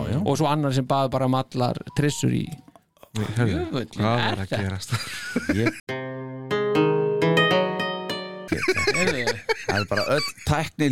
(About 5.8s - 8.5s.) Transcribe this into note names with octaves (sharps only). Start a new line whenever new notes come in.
C3
G#3
D#3
E3
D#5
F#3
D#5
D5